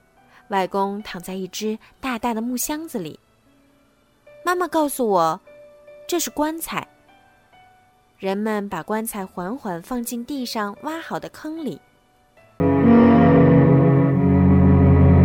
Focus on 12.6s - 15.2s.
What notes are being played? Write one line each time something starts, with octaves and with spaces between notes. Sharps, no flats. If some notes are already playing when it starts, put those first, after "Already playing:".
Already playing: F#2 C#3 E3
A#3
F2 C#3 F#3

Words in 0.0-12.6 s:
外公躺在一只大大的木箱子里。妈妈告诉我，这是棺材。人们把棺材缓缓放进地上挖好的坑里。